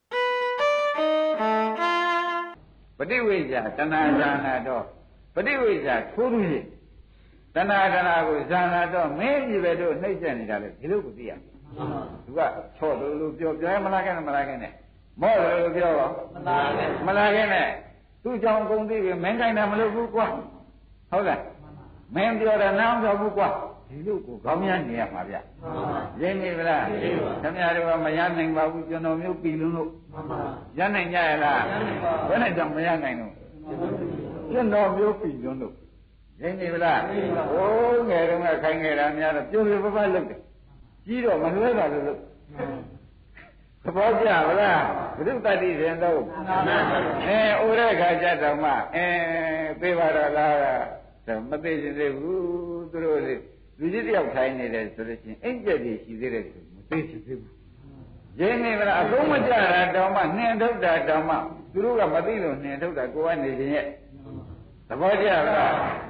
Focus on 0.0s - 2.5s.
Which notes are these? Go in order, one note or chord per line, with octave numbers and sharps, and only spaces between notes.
B4
D5
D#4
A3
F4